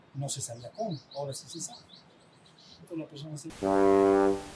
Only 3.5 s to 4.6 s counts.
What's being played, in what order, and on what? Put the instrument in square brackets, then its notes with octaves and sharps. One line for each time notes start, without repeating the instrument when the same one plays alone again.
[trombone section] G2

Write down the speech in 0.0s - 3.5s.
no se sabía cómo, ahora sí se sabe. Entonces la persona se